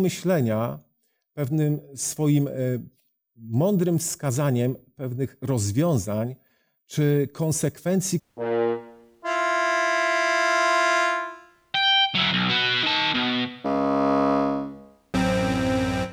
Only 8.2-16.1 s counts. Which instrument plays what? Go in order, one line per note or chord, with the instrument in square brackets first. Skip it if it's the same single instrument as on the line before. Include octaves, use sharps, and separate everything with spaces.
[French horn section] A#2
[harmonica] E4 F4
[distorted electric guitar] G5
F#3 E4
B1
F#4 B4
D#3 A5
B2
[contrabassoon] C#2
[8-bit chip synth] A1 F#2 C4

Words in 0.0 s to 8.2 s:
myślenia pewnym swoim e, mądrym wskazaniem pewnych rozwiązań czy konsekwencji,